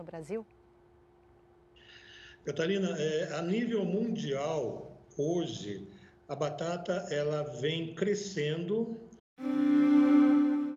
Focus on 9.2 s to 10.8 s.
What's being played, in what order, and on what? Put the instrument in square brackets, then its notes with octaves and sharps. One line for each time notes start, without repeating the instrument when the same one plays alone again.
[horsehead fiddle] C4 D4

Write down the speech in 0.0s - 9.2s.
Brasil? Catarina, é, a nível mundial, hoje, a batata ela vem crescendo